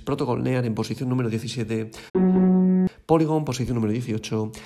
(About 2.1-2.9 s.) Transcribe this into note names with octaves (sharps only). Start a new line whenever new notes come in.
F#3
F#3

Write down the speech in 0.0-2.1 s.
Protocol Near en posición número 17.